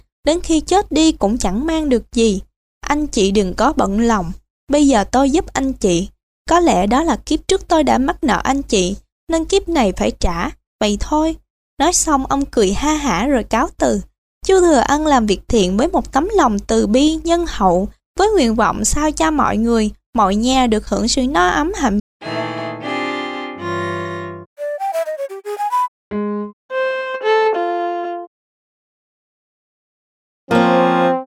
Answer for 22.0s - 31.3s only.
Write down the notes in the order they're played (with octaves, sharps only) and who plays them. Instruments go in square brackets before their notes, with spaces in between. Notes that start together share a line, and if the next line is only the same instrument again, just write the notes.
[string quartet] A#2 D#3 E3 A3 G#4
C4 D4 F4 G4 G#4
G2 E3 F4 C#5 A#6
[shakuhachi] D5
G5
E5
D#5
C#5
G4
G#4
G#5
B5
[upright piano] G#3
[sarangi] C5
A4
F4
[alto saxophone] F3 [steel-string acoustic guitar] A#3 C#4 [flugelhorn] C4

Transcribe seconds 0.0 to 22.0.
đến khi chết đi cũng chẳng mang được gì. Anh chị đừng có bận lòng, bây giờ tôi giúp anh chị. Có lẽ đó là kiếp trước tôi đã mắc nợ anh chị, nên kiếp này phải trả, vậy thôi. Nói xong ông cười ha hả rồi cáo từ. Chu Thừa Ân làm việc thiện với một tấm lòng từ bi, nhân hậu, với nguyện vọng sao cho mọi người, mọi nhà được hưởng sự no ấm hạnh